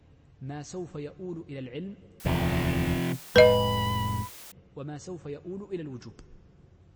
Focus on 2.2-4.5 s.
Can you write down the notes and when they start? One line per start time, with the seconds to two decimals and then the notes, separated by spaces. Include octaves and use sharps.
2.26 D1 E2 C3 F3
3.36 F1 A2 G#3 B4 D#5 B5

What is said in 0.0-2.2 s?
ما سوف يؤول إلى العلم